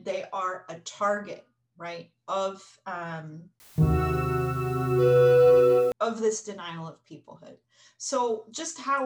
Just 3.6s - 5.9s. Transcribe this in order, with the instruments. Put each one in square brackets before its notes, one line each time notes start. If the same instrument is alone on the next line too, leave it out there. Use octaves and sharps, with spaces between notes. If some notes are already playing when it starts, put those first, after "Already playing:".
[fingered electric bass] D#2 D#3 [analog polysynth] C3 F#4 E6
[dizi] B4